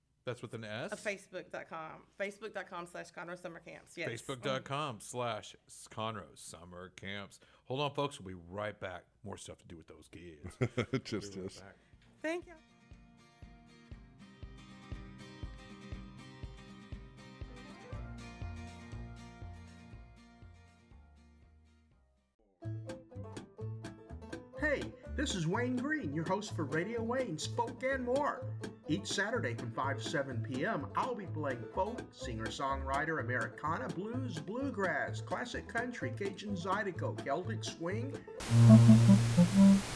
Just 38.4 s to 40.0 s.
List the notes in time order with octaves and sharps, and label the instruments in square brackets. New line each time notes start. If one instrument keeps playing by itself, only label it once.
[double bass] A#2
[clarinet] A3
A3
G3
F3
G3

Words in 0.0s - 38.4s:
That's with an S. Uh, Facebook.com, Facebook.com slash Conroe Summer Camps. Yes. Facebook.com slash Conroe Summer Camps. Hold on, folks. We'll be right back. More stuff to do with those kids. just, just. Back. Thank you. Hey, this is Wayne Green, your host for Radio Wayne, Spoke and More. Each Saturday from 5 to 7 p.m., I'll be playing folk, singer songwriter, Americana, blues, bluegrass, classic country, Cajun Zydeco, Celtic swing,